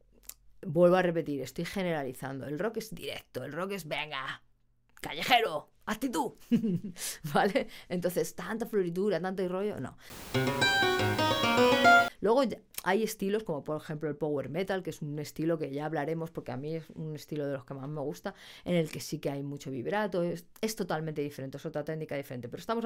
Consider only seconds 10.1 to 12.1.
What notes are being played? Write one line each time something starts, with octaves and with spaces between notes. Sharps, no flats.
C3
C#3
G5
F#4
G#2
D#4
C#5
A#3
B3
C#4
F5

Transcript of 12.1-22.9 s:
Luego hay estilos como por ejemplo el power metal, que es un estilo que ya hablaremos porque a mí es un estilo de los que más me gusta, en el que sí que hay mucho vibrato, es, es totalmente diferente, es otra técnica diferente, pero estamos